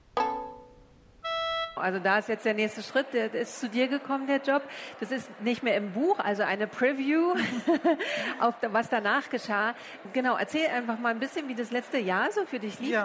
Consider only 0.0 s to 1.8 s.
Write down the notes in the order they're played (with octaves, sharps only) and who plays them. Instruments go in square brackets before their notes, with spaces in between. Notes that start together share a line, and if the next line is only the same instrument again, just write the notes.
[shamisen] B3 C#4 A4
[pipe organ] E5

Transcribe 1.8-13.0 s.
Also da ist jetzt der nächste Schritt. Der ist zu dir gekommen, der Job. Das ist nicht mehr im Buch, also eine Preview auf was danach geschah. Genau. Erzähl einfach mal ein bisschen, wie das letzte Jahr so für dich lief Ja.